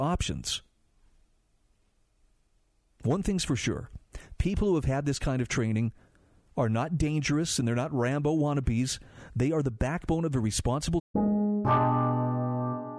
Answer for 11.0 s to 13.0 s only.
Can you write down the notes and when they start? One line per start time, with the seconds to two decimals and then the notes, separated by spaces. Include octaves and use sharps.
11.15 G#3
11.65 B2 G#3 D4 G4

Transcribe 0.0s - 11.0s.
options. One thing's for sure people who have had this kind of training are not dangerous and they're not Rambo wannabes. They are the backbone of a responsible